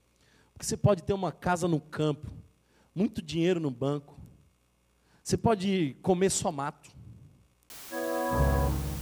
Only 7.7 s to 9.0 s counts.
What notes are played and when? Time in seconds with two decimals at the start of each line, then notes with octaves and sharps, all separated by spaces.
7.92 B3 E4 C#5
8.30 G#1 C#2 D#3